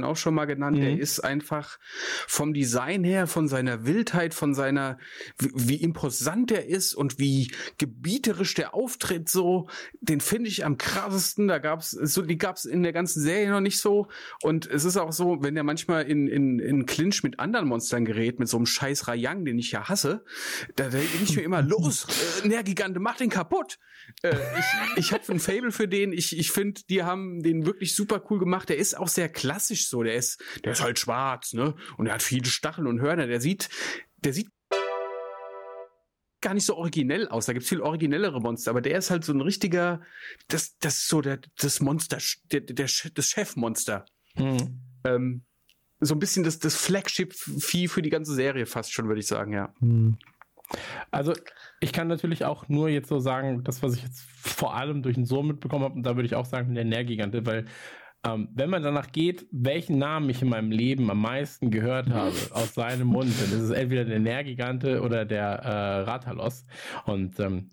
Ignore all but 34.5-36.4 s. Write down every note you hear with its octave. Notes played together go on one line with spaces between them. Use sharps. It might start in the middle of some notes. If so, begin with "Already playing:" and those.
G4 B4 D5 E5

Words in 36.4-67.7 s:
gar nicht so originell aus. Da gibt's viel originellere Monster, aber der ist halt so ein richtiger, das, das ist so der, das Monster, der, der, das Chefmonster. Mhm. Ähm, so ein bisschen das, das Flagship-Vieh für die ganze Serie fast schon, würde ich sagen, ja. Mhm. Also ich kann natürlich auch nur jetzt so sagen, das, was ich jetzt vor allem durch den Sohn mitbekommen habe, und da würde ich auch sagen, der Nährgigante, weil ähm, wenn man danach geht, welchen Namen ich in meinem Leben am meisten gehört habe aus seinem Mund, dann ist es entweder der Nährgigante oder der äh, Ratalos. Und ähm,